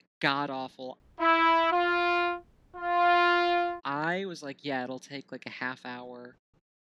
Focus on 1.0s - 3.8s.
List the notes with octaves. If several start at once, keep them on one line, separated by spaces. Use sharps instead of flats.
E4
F4
F4